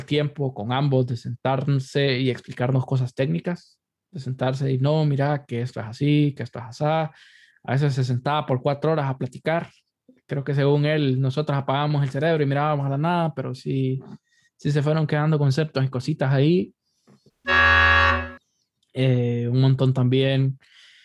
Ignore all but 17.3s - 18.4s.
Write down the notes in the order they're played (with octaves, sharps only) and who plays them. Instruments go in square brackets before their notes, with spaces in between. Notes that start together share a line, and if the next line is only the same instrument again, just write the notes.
[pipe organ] E2 F#4 C#5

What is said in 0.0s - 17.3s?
tiempo con ambos de sentarse y explicarnos cosas técnicas, de sentarse y no, mira, que esto es así, que esto es así. A veces se sentaba por cuatro horas a platicar. Creo que según él, nosotros apagábamos el cerebro y mirábamos a la nada, pero sí, sí se fueron quedando conceptos y cositas ahí.